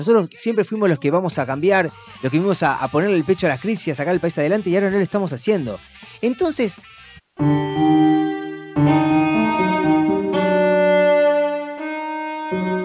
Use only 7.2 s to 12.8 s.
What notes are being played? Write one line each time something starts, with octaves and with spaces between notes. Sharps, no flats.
D3 G4
D#3
D3
D#3 D#4
D#3
A3
F#3
D#3
G3
F#3 D4
D#4
F#3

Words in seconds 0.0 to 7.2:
Nosotros siempre fuimos los que vamos a cambiar, los que vimos a, a ponerle el pecho a las crisis, a sacar el país adelante y ahora no lo estamos haciendo. Entonces,